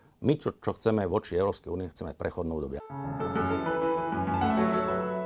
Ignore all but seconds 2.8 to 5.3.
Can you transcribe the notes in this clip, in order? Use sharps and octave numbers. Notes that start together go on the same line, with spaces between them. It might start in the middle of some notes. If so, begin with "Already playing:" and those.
Already playing: A4
C#3
E1
F#2 A4
F#2 A4
E3 A4
E3 B4
E3
E3
F#2
F#2
A5
A3 F#5
E5
F#3 A4 C#5
F#3 A4 C#5
F#3 B4 E5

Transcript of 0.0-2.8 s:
my čo, čo chceme voči Európskej únie, chceme prechodnú dobu.